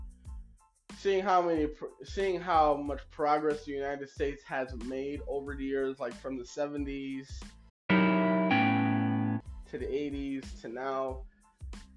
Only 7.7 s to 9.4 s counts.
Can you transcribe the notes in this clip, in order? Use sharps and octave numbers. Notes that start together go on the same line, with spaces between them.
F#3 D#4 E4 G4 A#4 E5
A2 B3 C#4 G5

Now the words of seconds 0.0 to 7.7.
seeing how many seeing how much progress the United States has made over the years, like from the 70s